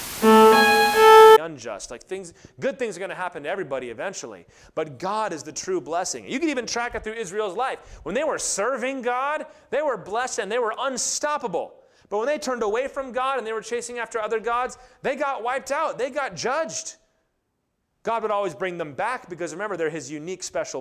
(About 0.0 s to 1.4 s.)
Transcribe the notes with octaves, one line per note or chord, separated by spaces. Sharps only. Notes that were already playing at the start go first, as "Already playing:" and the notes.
A3
G#5
A4